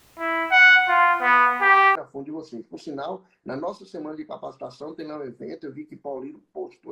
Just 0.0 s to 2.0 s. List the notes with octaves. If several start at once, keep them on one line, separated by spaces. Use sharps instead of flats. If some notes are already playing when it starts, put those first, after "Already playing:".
E4
F#5
F4
B3
G4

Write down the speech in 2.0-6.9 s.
na fonte de vocês. Por sinal, na nossa semana de capacitação tem um evento, eu vi que Paulino postou